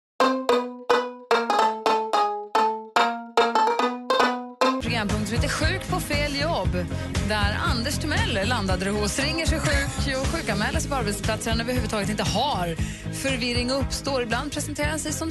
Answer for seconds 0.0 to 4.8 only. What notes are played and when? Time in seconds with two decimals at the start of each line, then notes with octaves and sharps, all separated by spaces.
0.20 C4 C5
0.49 B3 B4
0.90 B3 B4
1.31 A#3 A#4
1.50 G#4
1.59 A3 A4
1.86 A3 A4
2.13 G#3 G#4
2.55 A3 A4
2.96 A#3 A#4
3.37 A#3 A#4
3.55 A4
3.67 A#4
3.79 B3 B4
4.10 C5
4.20 B3 B4
4.61 C4 C5